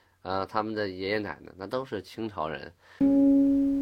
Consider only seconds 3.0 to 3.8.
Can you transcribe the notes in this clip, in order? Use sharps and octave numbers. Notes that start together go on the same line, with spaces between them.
C#4